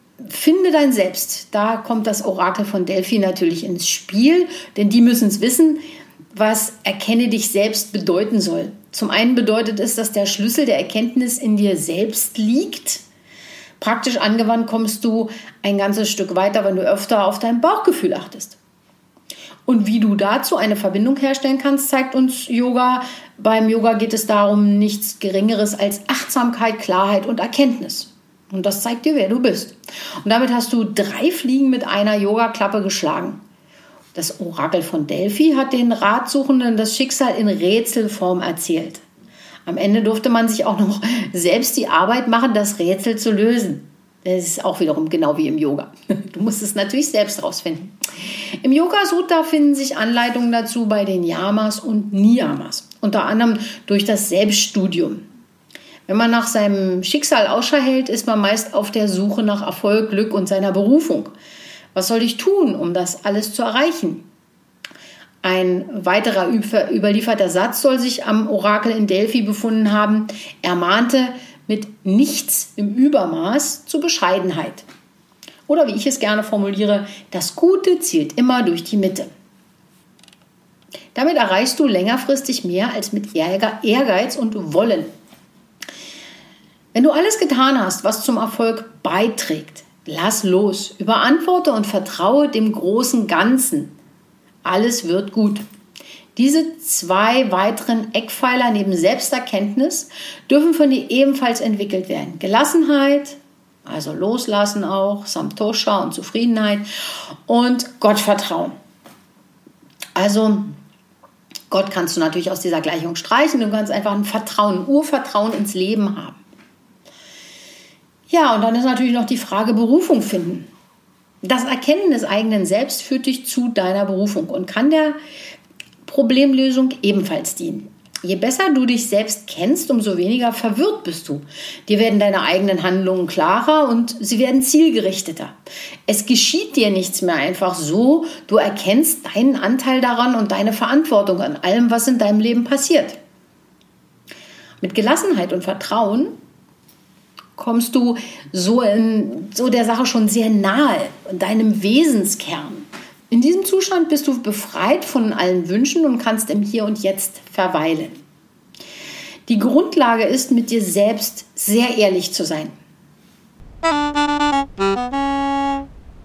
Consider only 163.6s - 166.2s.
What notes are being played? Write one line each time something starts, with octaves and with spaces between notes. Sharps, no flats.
E4
D4
D4
D4
D4
C#4
G3
B3
C#4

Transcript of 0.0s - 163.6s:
finde dein Selbst. Da kommt das Orakel von Delphi natürlich ins Spiel, denn die müssen es wissen, was erkenne dich selbst bedeuten soll. Zum einen bedeutet es, dass der Schlüssel der Erkenntnis in dir selbst liegt. Praktisch angewandt kommst du ein ganzes Stück weiter, wenn du öfter auf dein Bauchgefühl achtest. Und wie du dazu eine Verbindung herstellen kannst, zeigt uns Yoga. Beim Yoga geht es darum, nichts Geringeres als Achtsamkeit, Klarheit und Erkenntnis. Und das zeigt dir, wer du bist. Und damit hast du drei Fliegen mit einer Yoga-Klappe geschlagen. Das Orakel von Delphi hat den Ratsuchenden das Schicksal in Rätselform erzählt. Am Ende durfte man sich auch noch selbst die Arbeit machen, das Rätsel zu lösen. Das ist auch wiederum genau wie im Yoga. Du musst es natürlich selbst rausfinden. Im Yoga Sutta finden sich Anleitungen dazu bei den Yamas und Niyamas, unter anderem durch das Selbststudium. Wenn man nach seinem Schicksal Ausschau hält, ist man meist auf der Suche nach Erfolg, Glück und seiner Berufung. Was soll ich tun, um das alles zu erreichen? Ein weiterer überlieferter Satz soll sich am Orakel in Delphi befunden haben. Er mahnte, mit nichts im Übermaß zu Bescheidenheit. Oder wie ich es gerne formuliere, das Gute zielt immer durch die Mitte. Damit erreichst du längerfristig mehr als mit Ehrgeiz und Wollen. Wenn du alles getan hast, was zum Erfolg beiträgt, lass los, überantworte und vertraue dem großen Ganzen. Alles wird gut. Diese zwei weiteren Eckpfeiler neben Selbsterkenntnis dürfen von dir ebenfalls entwickelt werden. Gelassenheit, also Loslassen auch, Samtosha und Zufriedenheit und Gottvertrauen. Also Gott kannst du natürlich aus dieser Gleichung streichen. Du kannst einfach ein Vertrauen, ein Urvertrauen ins Leben haben. Ja, und dann ist natürlich noch die Frage Berufung finden. Das Erkennen des eigenen Selbst führt dich zu deiner Berufung und kann der Problemlösung ebenfalls dienen. Je besser du dich selbst kennst, umso weniger verwirrt bist du. Dir werden deine eigenen Handlungen klarer und sie werden zielgerichteter. Es geschieht dir nichts mehr einfach so, du erkennst deinen Anteil daran und deine Verantwortung an allem, was in deinem Leben passiert. Mit Gelassenheit und Vertrauen kommst du so, in, so der Sache schon sehr nahe, in deinem Wesenskern. In diesem Zustand bist du befreit von allen Wünschen und kannst im Hier und Jetzt verweilen. Die Grundlage ist, mit dir selbst sehr ehrlich zu sein.